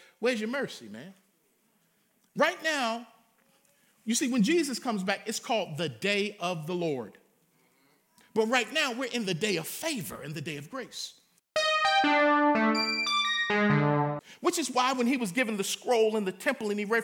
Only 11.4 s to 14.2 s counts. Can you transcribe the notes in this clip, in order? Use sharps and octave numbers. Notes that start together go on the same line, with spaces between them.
D#5
G5
D4
A3
D7
D6
A#6
G#3
D3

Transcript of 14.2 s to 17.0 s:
Which is why, when he was given the scroll in the temple and he read